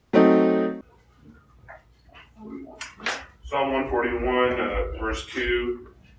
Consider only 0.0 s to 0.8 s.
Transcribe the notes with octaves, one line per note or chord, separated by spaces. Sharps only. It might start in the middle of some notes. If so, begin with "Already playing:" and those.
F#3 A3 C4 D#4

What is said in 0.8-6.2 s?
Psalm 141, uh, verse 2.